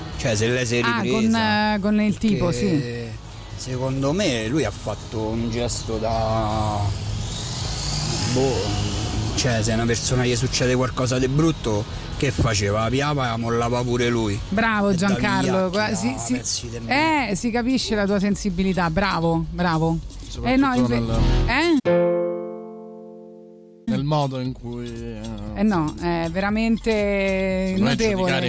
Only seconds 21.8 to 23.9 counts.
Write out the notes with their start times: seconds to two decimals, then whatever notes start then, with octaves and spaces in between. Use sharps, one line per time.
21.85 F3 A3